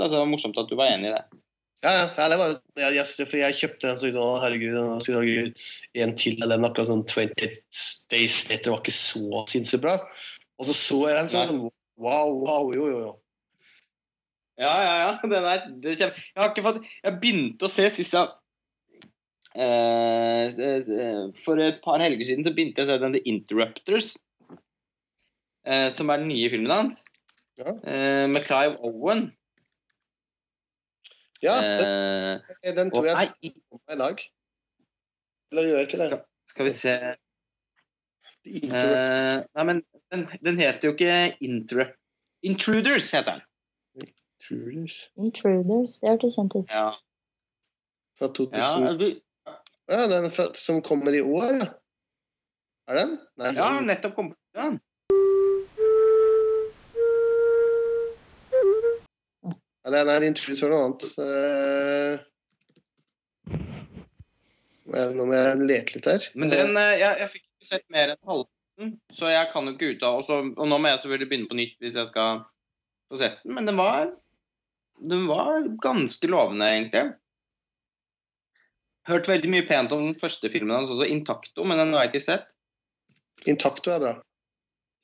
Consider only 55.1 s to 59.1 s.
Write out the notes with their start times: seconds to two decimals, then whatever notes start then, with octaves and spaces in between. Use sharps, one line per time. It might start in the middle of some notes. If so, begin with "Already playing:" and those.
Already playing: G4
55.79 A4
56.96 A#4
58.52 C5
58.63 G4
58.73 A4
58.82 A#4